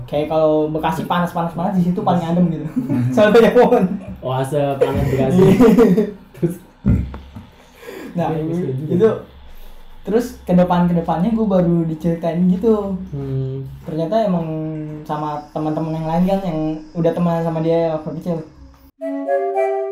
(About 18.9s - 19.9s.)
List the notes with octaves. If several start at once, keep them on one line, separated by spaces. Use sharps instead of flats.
C#4 E5
G4 C#5 F5
G4 E5 G5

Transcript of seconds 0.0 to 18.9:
kayak kalau bekasi panas panas panas di situ paling adem gitu. Soalnya banyak pohon. Oase panas Bekasi. Terus? Nah Iya, itu. Terus ke depan ke depannya gue baru diceritain gitu. Hmm, ternyata emang sama teman-teman yang lain kan yang udah teman sama dia waktu kecil.